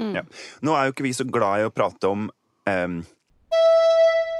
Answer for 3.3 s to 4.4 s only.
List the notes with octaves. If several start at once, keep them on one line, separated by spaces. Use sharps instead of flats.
E5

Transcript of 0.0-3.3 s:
Ja. Nå er jo ikke vi så glad i å prate om um,